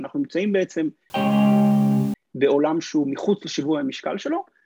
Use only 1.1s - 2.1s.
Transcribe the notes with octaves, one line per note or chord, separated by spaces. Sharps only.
C#3 G#3 G4 C#5 D#5 G5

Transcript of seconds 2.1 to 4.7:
בעולם שהוא מחוץ לשיווי המשקל שלו,